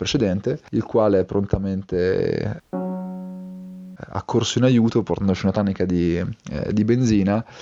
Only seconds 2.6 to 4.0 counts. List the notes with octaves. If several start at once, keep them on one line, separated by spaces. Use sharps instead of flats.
F#3 C#4